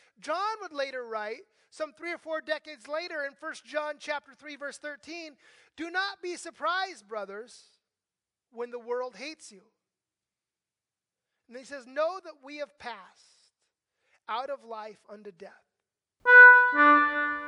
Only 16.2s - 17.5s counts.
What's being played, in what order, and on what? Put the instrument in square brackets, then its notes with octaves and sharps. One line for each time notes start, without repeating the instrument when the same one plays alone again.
[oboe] B4
D4